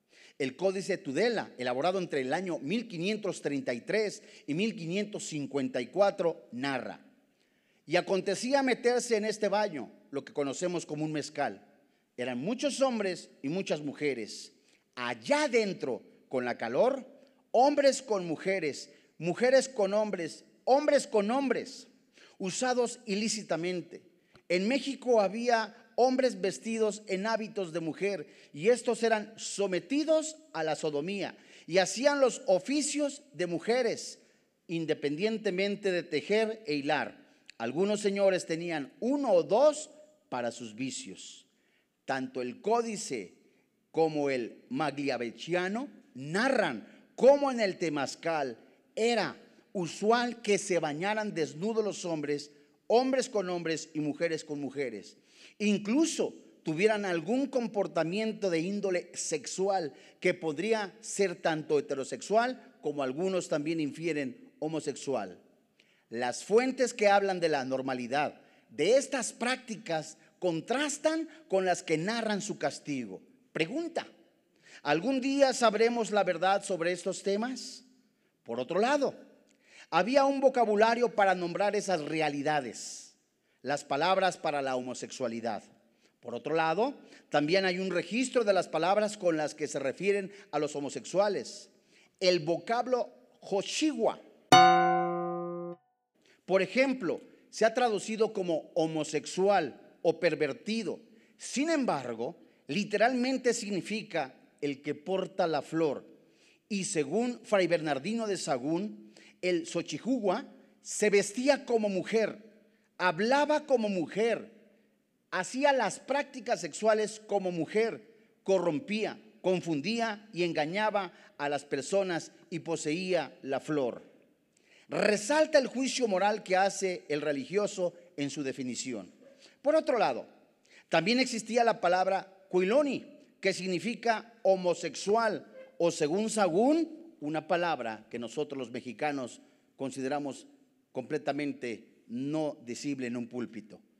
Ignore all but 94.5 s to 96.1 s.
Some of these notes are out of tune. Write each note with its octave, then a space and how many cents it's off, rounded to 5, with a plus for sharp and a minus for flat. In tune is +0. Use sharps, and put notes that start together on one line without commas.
F3 -10 F#5 +10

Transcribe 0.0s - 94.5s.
El Códice Tudela, elaborado entre el año 1533 y 1554, narra, y acontecía meterse en este baño, lo que conocemos como un mezcal. Eran muchos hombres y muchas mujeres. Allá dentro, con la calor, hombres con mujeres, mujeres con hombres, hombres con hombres, usados ilícitamente. En México había hombres vestidos en hábitos de mujer, y estos eran sometidos a la sodomía y hacían los oficios de mujeres, independientemente de tejer e hilar. Algunos señores tenían uno o dos para sus vicios. Tanto el códice como el magliaveciano narran cómo en el temazcal era usual que se bañaran desnudos los hombres, hombres con hombres y mujeres con mujeres incluso tuvieran algún comportamiento de índole sexual que podría ser tanto heterosexual como algunos también infieren homosexual. Las fuentes que hablan de la normalidad de estas prácticas contrastan con las que narran su castigo. Pregunta, ¿algún día sabremos la verdad sobre estos temas? Por otro lado, había un vocabulario para nombrar esas realidades las palabras para la homosexualidad. Por otro lado, también hay un registro de las palabras con las que se refieren a los homosexuales. El vocablo Hoshiwa,